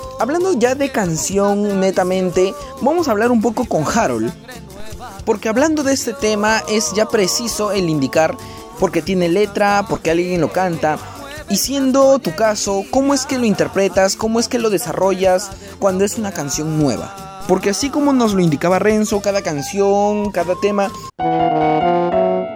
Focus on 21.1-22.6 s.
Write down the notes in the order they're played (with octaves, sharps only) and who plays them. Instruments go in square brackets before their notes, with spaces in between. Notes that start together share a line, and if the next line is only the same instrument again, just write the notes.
[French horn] E3 [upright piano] F#5
[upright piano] F5
[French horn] D#3
[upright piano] F#5
[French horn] F3 [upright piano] F5
[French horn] F#3 [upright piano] E5